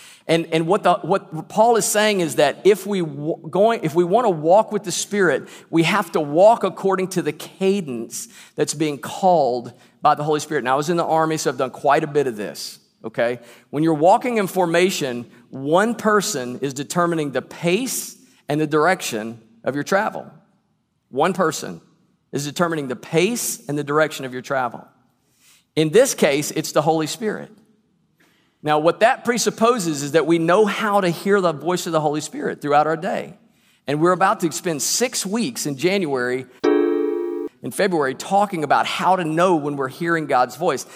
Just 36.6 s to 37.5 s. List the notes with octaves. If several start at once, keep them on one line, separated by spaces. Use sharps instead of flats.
D4 F4 G#4 A4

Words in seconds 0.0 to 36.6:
And, and what, the, what Paul is saying is that if we, going, if we want to walk with the Spirit, we have to walk according to the cadence that's being called by the Holy Spirit. Now, I was in the army, so I've done quite a bit of this okay? When you're walking in formation, one person is determining the pace and the direction of your travel. One person is determining the pace and the direction of your travel. In this case, it's the Holy Spirit. Now, what that presupposes is that we know how to hear the voice of the Holy Spirit throughout our day. And we're about to spend six weeks in January